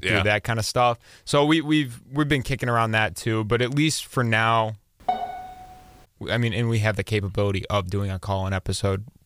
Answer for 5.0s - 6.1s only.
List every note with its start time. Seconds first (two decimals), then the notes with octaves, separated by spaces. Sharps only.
5.08 F#5